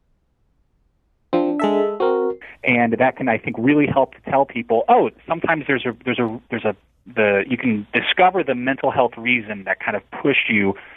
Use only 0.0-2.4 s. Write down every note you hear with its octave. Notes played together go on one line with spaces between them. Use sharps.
F3 C4 D4
G#3 A4 E5
C4 F#4 A#4